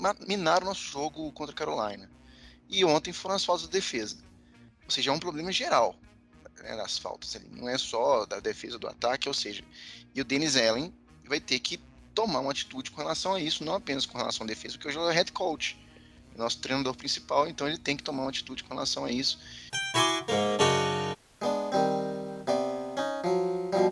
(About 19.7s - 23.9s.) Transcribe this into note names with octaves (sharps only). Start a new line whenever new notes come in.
G5
E4 F#4 E5 G#5 C6 D6
G#2 A#3
F#2 C#3 D4 D#4 F#4
G#3 B3 D4
D#3 G3 C4
C3 B3 D5
C#4 D#4
F3 F#3
B2 F3 G3